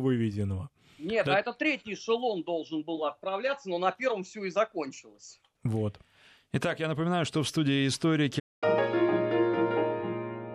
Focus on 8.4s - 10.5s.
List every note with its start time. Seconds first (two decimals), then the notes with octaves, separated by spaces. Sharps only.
8.63 A#2 G#3 A#4 D#5
8.78 G#4 C#5
8.93 F4
9.08 A#2 G#3 D#4 G#4
9.31 F4 A#4
9.53 A#2 G#3 F4 A#4
9.71 A#4
9.76 D#4 G#4
9.99 A#2
10.04 G#3